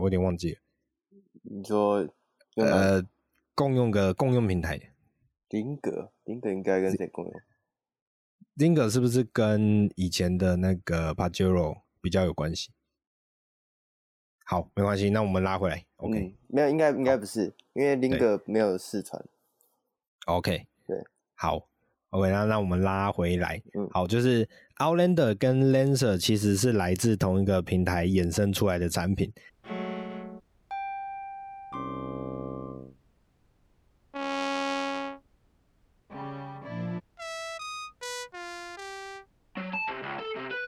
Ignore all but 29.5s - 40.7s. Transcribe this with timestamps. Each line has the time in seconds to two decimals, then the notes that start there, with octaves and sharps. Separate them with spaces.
29.65 F#3 G#3 A3
30.71 G5
31.73 C2 C#4 C6 D6
34.15 C#4
36.11 C#3 G3
36.64 A#2 F3 D4 E4 D5
37.19 E5
37.59 D#6
38.02 B4
38.34 F4
38.77 G4
39.57 F#3
39.74 A5
39.88 C3
40.03 C#2
40.19 A4
40.36 C3
40.51 B4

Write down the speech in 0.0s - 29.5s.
我有点忘记了。你说呃，共用个共用平台。林格，林格应该跟谁共用？Zinger 是不是跟以前的那个 Pajero 比较有关系？好，没关系，那我们拉回来。OK，、嗯、没有，应该应该不是，因为 Zinger 没有试穿。OK，对，好，OK，那那我们拉回来。嗯，好，就是 Outlander 跟 Lancer 其实是来自同一个平台衍生出来的产品。